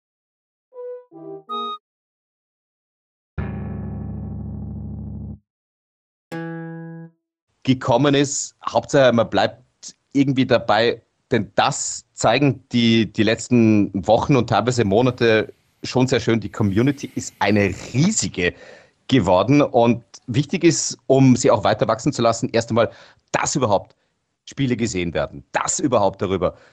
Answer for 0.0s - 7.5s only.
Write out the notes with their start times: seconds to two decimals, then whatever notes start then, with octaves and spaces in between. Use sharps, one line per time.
0.73 B4
1.12 D#3 E4 G4
1.49 A#3 G#4 D#6
3.37 D2 G#2 C3 F#3
6.32 E3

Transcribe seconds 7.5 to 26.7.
gekommen ist. Hauptsache, man bleibt irgendwie dabei, denn das zeigen die, die letzten Wochen und teilweise Monate schon sehr schön. Die Community ist eine riesige geworden und wichtig ist, um sie auch weiter wachsen zu lassen, erst einmal, dass überhaupt Spiele gesehen werden, dass überhaupt darüber